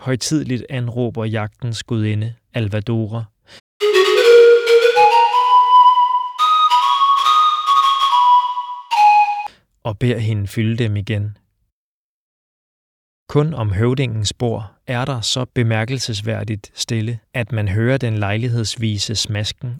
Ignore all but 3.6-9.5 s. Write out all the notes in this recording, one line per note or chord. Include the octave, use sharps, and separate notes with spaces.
G#4
F#4
G#4
B4
A#4
A#4
B4
G#5
A#5
B5
D#6
B5
C#6
C#6
D#6
C#6
D#6
C#6
C#6
B5
A#5
G#5